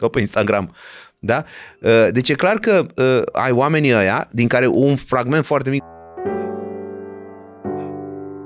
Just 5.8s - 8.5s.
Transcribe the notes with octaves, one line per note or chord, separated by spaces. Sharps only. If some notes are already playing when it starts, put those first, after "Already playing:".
Already playing: E2
F#4
G2 F#3 A3 G4
G2 D3 G3 F#4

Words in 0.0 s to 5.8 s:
sau pe Instagram. Da? Uh, Deci e clar că uh, ai oamenii ăia, din care un fragment foarte mic,